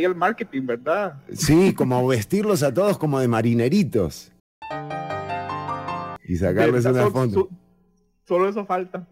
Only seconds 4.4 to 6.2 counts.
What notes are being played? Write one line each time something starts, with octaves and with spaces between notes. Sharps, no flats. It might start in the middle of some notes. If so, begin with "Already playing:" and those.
A5
D3 D#5 G5
F3 D#5 G5
G2 D#5 G5
C4 F5 A5
D3 A5 C6
C4 A#5 D6
F3 A5 C6